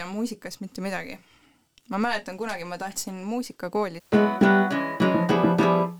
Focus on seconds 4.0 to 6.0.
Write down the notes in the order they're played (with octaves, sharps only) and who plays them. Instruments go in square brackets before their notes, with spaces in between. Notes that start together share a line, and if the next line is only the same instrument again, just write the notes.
[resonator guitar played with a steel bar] F#3 B3 E4 [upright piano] G#3
[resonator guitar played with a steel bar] F#3 B3 E4 [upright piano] G3
[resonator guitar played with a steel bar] E3 G#3 C#4
[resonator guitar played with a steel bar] E3 G#3 C#4 [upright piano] F#3
[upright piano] F3
[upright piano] F3 [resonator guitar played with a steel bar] G3 B3 E4 G#4
[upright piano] F3
[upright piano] F3 [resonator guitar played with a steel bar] G3 B3 E4 G#4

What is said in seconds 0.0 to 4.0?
tea muusikast mitte midagi. ma mäletan, kunagi ma tahtsin muusikakooli